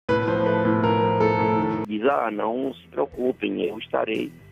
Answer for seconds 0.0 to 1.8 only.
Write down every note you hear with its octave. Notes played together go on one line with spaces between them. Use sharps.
A2 B4
F3 C5
A3 B4
A2
A2 A#4
F3
A2 A4
A2
D#3